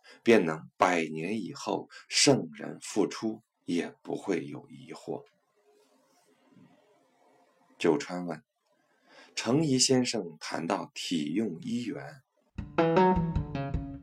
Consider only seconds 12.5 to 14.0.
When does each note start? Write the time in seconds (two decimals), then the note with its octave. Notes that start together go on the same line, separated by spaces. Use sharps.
12.58 D3
12.78 E3
12.96 F#3
13.16 E3
13.35 D3
13.55 C#3
13.74 C#3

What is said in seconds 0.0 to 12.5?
便能百年以后圣人复出。”也不会有疑惑。九川问：“程颐先生谈到体用一元，